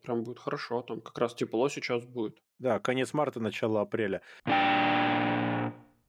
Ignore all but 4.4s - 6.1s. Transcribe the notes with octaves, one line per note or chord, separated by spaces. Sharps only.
A#2 D4 G5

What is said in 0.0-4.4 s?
прям будет хорошо, там как раз тепло сейчас будет. Да, конец марта, начало апреля.